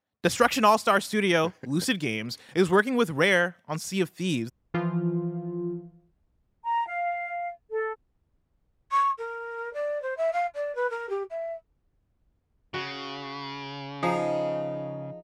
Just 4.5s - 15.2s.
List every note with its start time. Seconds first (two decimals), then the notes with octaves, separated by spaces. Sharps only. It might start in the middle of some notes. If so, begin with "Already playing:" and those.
4.74 E3 F3 F4
6.64 A#5
6.88 F5
7.71 A4
8.91 C#6
9.18 A#4
9.73 D5
10.02 C5
10.17 E5
10.32 F5
10.54 D5
10.75 B4
10.90 A#4
11.09 G4
11.30 E5
12.74 C#3 F#4
14.03 F3 D#4 G#4